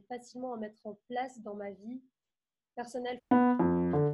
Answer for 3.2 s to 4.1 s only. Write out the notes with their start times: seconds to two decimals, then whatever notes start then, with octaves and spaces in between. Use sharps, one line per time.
3.31 B3
3.59 F2
3.93 D3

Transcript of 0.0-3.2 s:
facilement à mettre en place dans ma vie personnelle.